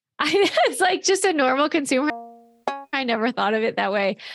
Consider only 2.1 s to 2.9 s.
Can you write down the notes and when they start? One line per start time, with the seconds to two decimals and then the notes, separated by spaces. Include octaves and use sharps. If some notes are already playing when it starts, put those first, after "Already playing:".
Already playing: A#3
2.68 C#4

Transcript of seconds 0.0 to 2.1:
I, it's like just a normal consumer.